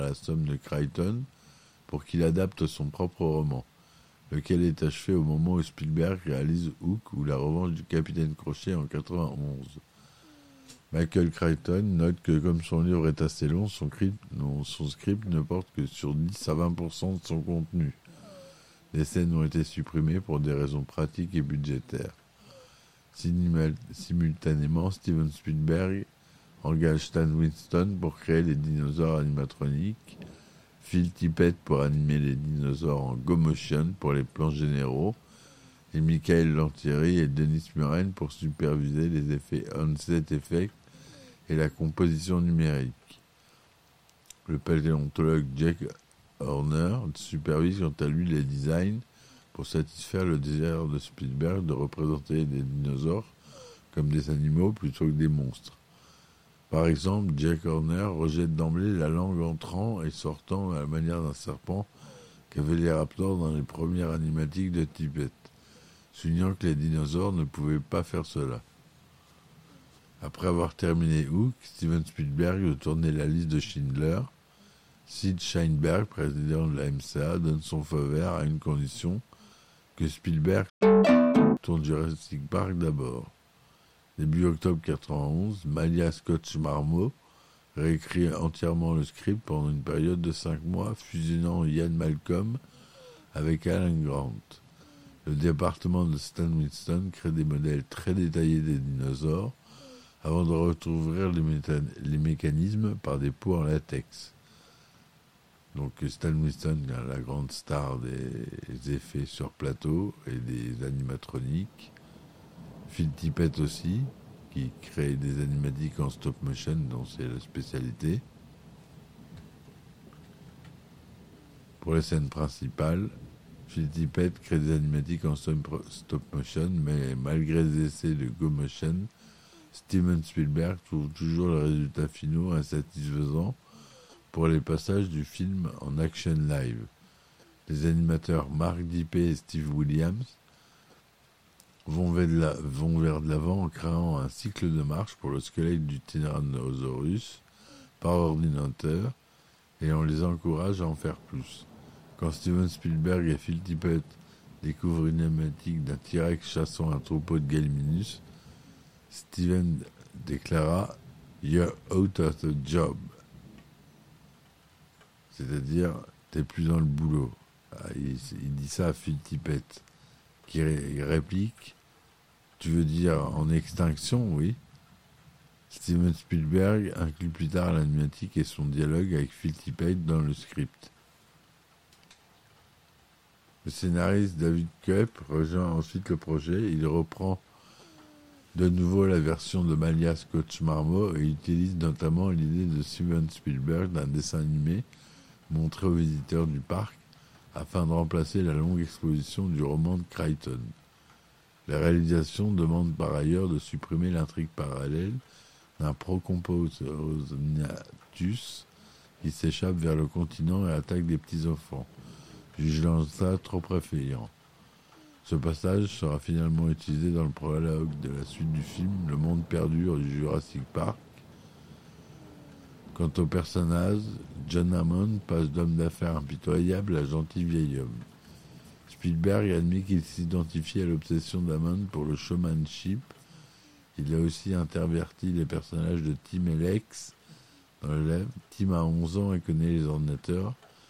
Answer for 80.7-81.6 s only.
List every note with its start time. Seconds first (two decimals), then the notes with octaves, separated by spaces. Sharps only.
80.82 G3 A4
81.04 B3 D5 E5
81.35 D2 G#2 D#3 A3 B3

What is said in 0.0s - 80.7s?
la somme de Crichton pour qu'il adapte son propre roman, lequel est achevé au moment où Spielberg réalise Hook ou La revanche du capitaine Crochet en 91. Michael Crichton note que comme son livre est assez long, son, son script ne porte que sur 10 à 20% de son contenu. Les scènes ont été supprimées pour des raisons pratiques et budgétaires. Simultanément, Steven Spielberg engage Stan Winston pour créer les dinosaures animatroniques, Phil Tippett pour animer les dinosaures en Go Motion pour les plans généraux, et Michael Lantieri et Denis Muren pour superviser les effets on-set effect et la composition numérique. Le paléontologue Jack Horner supervise quant à lui les designs pour satisfaire le désir de Spielberg de représenter des dinosaures comme des animaux plutôt que des monstres. Par exemple, Jack Horner rejette d'emblée la langue entrant et sortant à la manière d'un serpent qu'avaient les raptors dans les premières animatiques de Tibet soulignant que les dinosaures ne pouvaient pas faire cela. Après avoir terminé Hook, Steven Spielberg de tourner la liste de Schindler. Sid Sheinberg, président de la MCA, donne son feu vert à une condition que Spielberg